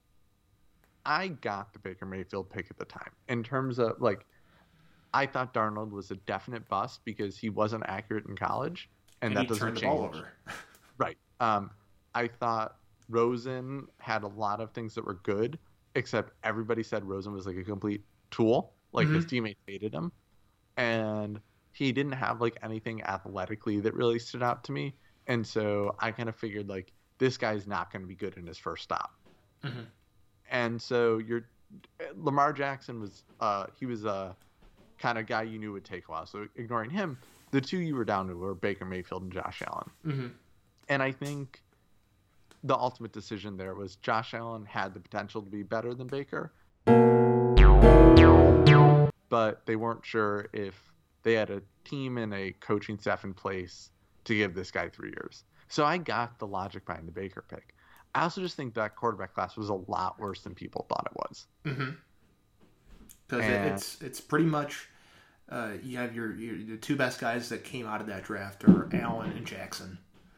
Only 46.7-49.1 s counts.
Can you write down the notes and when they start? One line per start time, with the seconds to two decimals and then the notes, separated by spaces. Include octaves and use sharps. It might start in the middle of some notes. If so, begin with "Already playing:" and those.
46.87 B2 A#3
47.57 G1
47.82 B2 D#3 E3
48.17 E2
48.66 D3